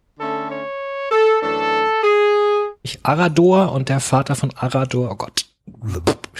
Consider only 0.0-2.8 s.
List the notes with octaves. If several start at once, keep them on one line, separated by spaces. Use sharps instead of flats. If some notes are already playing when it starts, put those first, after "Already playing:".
D3 A3 C#4 A4
C#5
A4
F#2 E3 A3 D4 A4
G#4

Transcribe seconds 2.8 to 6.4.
ich Arador und der Vater von Arador, oh Gott.